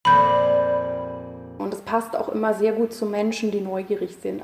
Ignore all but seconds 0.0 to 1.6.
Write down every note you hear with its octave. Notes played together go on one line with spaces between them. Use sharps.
F2 A#2 G3 B5 G6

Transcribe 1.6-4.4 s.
Und es passt auch immer sehr gut zu Menschen, die neugierig sind.